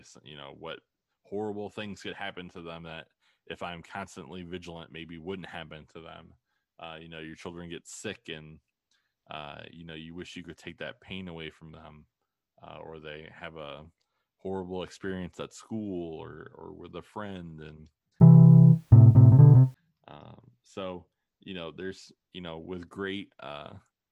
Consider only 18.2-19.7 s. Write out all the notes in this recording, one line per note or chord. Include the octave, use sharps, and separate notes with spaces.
C3 E3
A2 C3
A2 C3
C3
B2 D3
C3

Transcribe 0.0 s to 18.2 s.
So, you know, what horrible things could happen to them that if I'm constantly vigilant, maybe wouldn't happen to them uh, you know your children get sick and uh, you know you wish you could take that pain away from them uh, or they have a horrible experience at school or or with a friend and